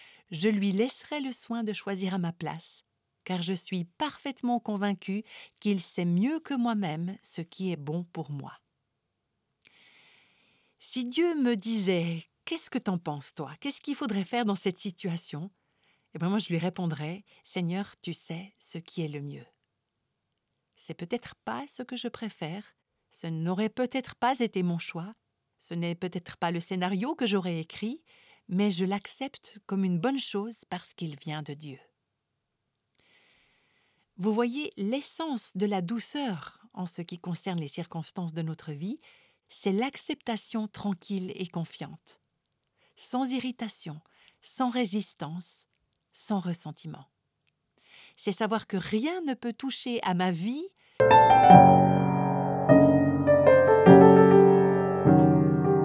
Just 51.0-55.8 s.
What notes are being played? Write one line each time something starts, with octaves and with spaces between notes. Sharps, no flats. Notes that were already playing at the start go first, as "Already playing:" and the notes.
Already playing: C2 A#2 G3 A4 C5
A5
G5
F#5
F#1 F#2 F#3 G5
F#1 F#2 D3 D#5
D5
C5
A4
F#1 F#2 F#3 G4
A4
A4
G4
F#1 F#2 D#3 F#3
G4